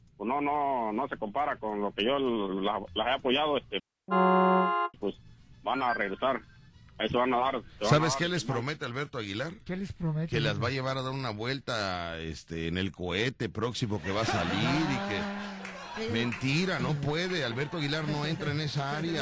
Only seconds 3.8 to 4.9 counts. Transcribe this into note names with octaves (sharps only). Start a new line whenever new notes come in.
F#3 F4 G#4 F6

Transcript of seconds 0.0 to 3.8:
pues no, no, no se compara con lo que yo la- las he apoyado, este,